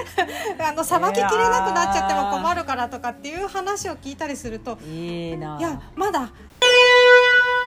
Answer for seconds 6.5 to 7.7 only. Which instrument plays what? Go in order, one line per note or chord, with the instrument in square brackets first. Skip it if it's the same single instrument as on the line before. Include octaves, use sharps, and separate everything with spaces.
[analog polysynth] B4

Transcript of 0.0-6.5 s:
あのさばききれなくなっちゃっても困るからとかっていう話を聞いたりするといいな。いやまだ